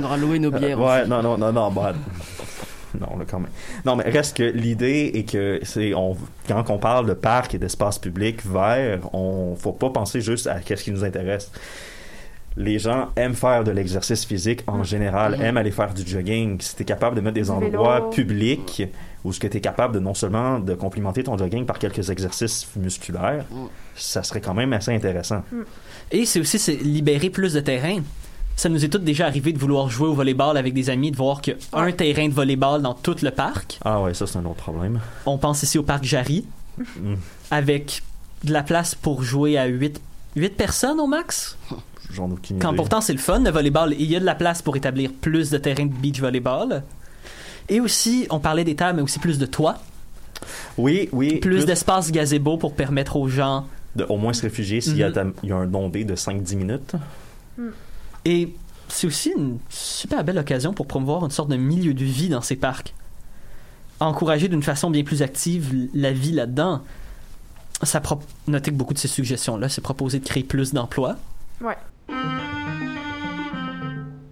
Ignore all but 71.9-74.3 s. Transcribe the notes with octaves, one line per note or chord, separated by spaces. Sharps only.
C4 D4
D#3
G2 D4
G2
D#3 D#4
C4
G2 D4
G2
F3
D#4
F3 C4
F3
D3
D3
D3